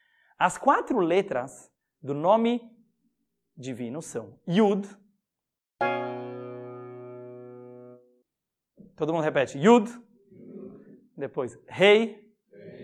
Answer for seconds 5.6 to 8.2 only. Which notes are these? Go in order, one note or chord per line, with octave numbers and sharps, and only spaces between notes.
B2 C#4 C#5 F5 G#5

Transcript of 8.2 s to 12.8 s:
todo mundo repete, Yud, depois Rei,